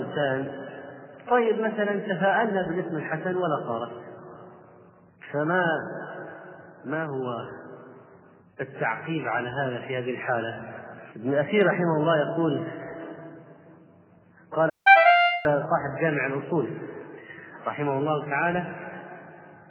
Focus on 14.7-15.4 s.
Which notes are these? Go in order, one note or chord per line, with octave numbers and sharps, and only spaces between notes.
G5
E5
F5